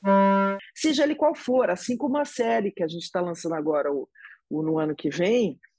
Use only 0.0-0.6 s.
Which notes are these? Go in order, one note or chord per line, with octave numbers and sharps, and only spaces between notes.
G3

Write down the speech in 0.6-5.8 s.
seja ele qual for, assim como a série que a gente está lançando agora, o no ano que vem,